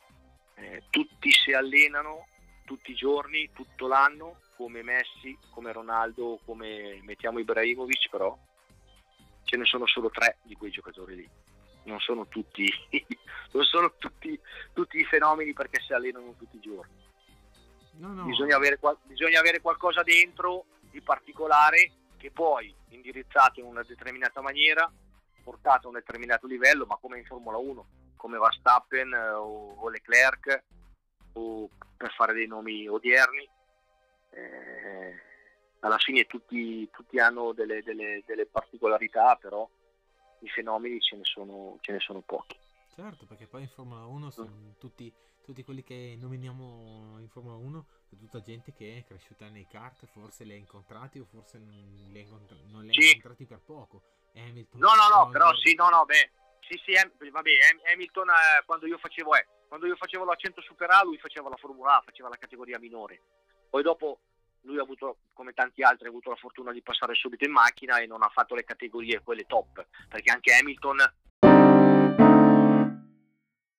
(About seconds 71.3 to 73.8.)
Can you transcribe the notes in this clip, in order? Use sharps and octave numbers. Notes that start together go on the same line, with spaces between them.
D3 G3 C4 D#4 D5
D3 A3 C4 D#4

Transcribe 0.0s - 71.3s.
eh, tutti si allenano tutti i giorni, tutto l'anno, come Messi, come Ronaldo, come mettiamo Ibrahimovic, però ce ne sono solo tre di quei giocatori lì. non sono tutti, non sono tutti, tutti i fenomeni perché si allenano tutti i giorni. No, no. Bisogna, avere, bisogna avere qualcosa dentro di particolare che poi indirizzato in una determinata maniera, portato a un determinato livello, ma come in Formula 1, come Verstappen eh, o, o Leclerc, o per fare dei nomi odierni, eh, alla fine tutti, tutti hanno delle, delle, delle, particolarità, però i fenomeni ce ne sono, ce ne sono pochi. Certo, perché poi in Formula 1 sono mm. tutti, tutti, quelli che nominiamo in Formula 1, è tutta gente che è cresciuta nei kart, forse li ha incontrati o forse non li ha incontrati, per poco. Hamilton, no, no, no, però sì, no, no, beh, sì, sì, vabbè, Hamilton eh, quando io facevo, eh, quando io facevo la 100 Super A, lui faceva la Formula A, faceva la categoria minore. Poi dopo lui ha avuto, come tanti altri, ha avuto la fortuna di passare subito in macchina e non ha fatto le categorie quelle top, perché anche Hamilton